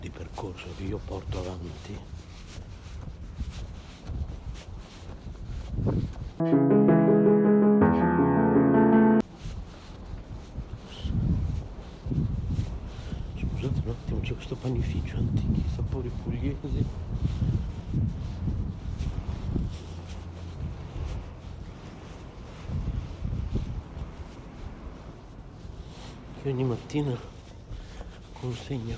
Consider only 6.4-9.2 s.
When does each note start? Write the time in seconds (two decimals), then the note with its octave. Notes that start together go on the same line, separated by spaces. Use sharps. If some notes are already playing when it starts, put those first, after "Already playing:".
Already playing: E3
6.52 C#3
6.70 G#3
6.88 E3
7.08 G#3
7.26 G#3
7.45 G#3
7.62 G#3
7.81 E2
8.00 F3
8.19 C#3
8.36 A3
8.55 C#3
8.74 A3
8.93 A3